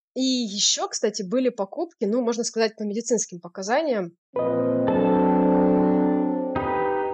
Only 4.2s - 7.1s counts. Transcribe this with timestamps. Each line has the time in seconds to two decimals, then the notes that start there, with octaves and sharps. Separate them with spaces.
4.36 A#2 E3 F3 C4 B4 D#5
4.88 F#3 D4 A4 A5
6.56 D#4 G4 B4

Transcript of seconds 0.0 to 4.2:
И еще, кстати, были покупки, ну, можно сказать, по медицинским показаниям.